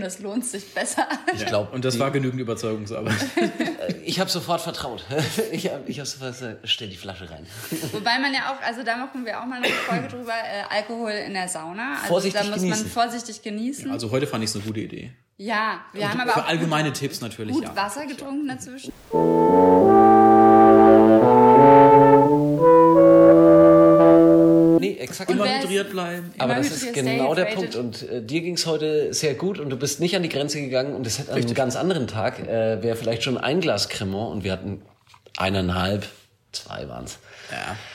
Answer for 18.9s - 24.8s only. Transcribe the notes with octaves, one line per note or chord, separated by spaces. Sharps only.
E2 A4
F#2
A2 G4
B2 A4
C#3
C#3
D3
E3 B4
C#5
D5
E3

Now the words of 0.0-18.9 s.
Das lohnt sich besser. Ich glaube, Und das war genügend Überzeugungsarbeit. ich habe sofort vertraut. Ich habe ich hab sofort gesagt, stell die Flasche rein. Wobei man ja auch, also da machen wir auch mal eine Folge drüber, äh, Alkohol in der Sauna. Also Vorsichtig da muss genießen. man vorsichtig genießen. Also heute fand ich es eine gute Idee. Ja, wir haben aber Für auch allgemeine Tipps natürlich, gut ja. Wasser getrunken dazwischen.